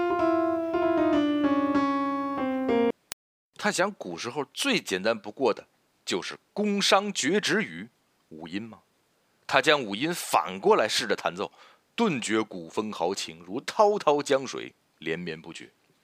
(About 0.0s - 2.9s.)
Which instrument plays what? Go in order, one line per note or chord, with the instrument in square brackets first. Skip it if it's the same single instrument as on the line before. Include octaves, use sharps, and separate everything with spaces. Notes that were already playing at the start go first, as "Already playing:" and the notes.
Already playing: [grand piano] F4
F4
E4
F4
E4
D#4
D4
C#4
C#4
C4
A#3